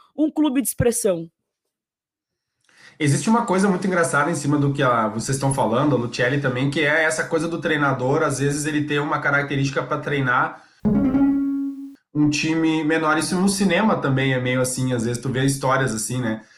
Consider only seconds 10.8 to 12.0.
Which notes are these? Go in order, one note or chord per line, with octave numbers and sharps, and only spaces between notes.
G#3
C#4
C4
C#4